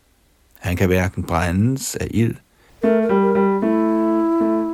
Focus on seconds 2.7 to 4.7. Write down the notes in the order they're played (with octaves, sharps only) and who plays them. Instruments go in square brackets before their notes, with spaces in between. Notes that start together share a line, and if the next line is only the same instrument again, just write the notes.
[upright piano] A3 [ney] A#4
[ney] A#4
[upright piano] G3
[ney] A#4
[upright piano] G3
[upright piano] A3 [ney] E4
[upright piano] A3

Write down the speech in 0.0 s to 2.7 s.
Han kan hverken brændes af ild,